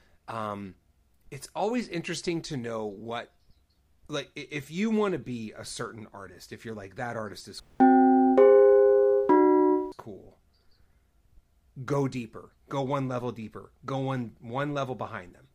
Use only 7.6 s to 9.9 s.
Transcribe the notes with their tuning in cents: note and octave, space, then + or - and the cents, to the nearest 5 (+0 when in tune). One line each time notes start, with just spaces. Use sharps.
C4 +0 F#4 +0 G5 +0
G#4 -40 C5 +0
D4 +45 F#4 +0 B5 -30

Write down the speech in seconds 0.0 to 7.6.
Um, it's always interesting to know what like if you want to be a certain artist if you're like that artist is